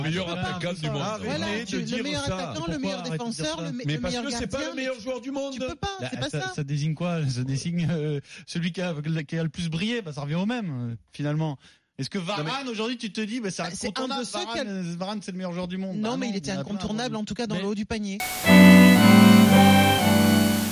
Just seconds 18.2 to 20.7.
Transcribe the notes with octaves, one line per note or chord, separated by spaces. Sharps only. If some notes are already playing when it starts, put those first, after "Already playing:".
Already playing: F#5
F#2 F#3 B3 D4 E5
A2 G3 C4 F#5
G2 D3 G3 C4 G5
G2 E3 A3 D4 F#5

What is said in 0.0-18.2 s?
meilleur attaquant du ça. monde. Arrêtez Voilà, de dire ça. Le meilleur défenseur, le, me- Mais le parce meilleur que c'est pas le meilleur joueur du monde. Tu peux pas, Bah, c'est pas ça, ça. ça désigne quoi? Ça désigne euh, celui qui a, qui a le plus brillé. Bah, ça revient au même euh, finalement. Est-ce que Varane aujourd'hui tu te dis bah, c'est Bah, incontournable de ceux qui a- Varane, euh, Varane c'est le meilleur joueur du monde. Non, Bah mais il était incontournable, en tout cas dans Mais- le haut du panier.